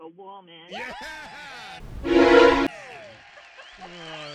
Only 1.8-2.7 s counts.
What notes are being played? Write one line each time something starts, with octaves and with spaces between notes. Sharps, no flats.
C#4 E4 F4 A#4 B4